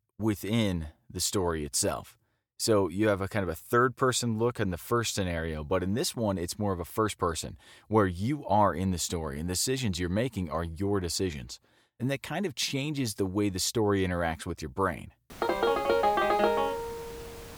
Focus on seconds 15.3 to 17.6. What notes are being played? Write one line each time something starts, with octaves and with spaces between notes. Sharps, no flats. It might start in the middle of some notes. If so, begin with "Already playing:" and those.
A#4
G3 C5
C#4 A#4
G#4
C#4 A#4
G#3 G#4
G#3 G4
G#4
G#3 A#4
C#4